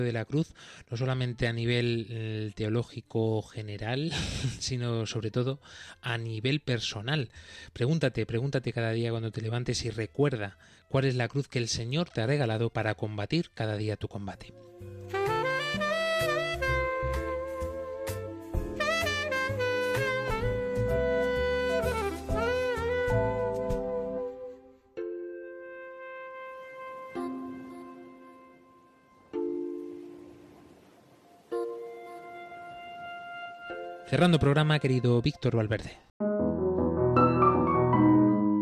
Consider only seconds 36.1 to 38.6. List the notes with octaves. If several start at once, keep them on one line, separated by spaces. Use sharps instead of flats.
G#3
E2
F#3
E2
B2
E2 E6
F#3
D6
E2
C#6
B2
G#2 B5
G#3
G#2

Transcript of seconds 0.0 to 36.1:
de la cruz, no solamente a nivel eh, teológico general, sino sobre todo a nivel personal. Pregúntate, pregúntate cada día cuando te levantes y recuerda cuál es la cruz que el Señor te ha regalado para combatir cada día tu combate. Cerrando programa, querido Víctor Valverde.